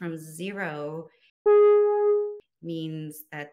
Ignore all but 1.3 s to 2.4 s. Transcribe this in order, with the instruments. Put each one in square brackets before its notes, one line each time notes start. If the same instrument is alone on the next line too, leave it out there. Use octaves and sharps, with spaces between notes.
[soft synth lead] G#4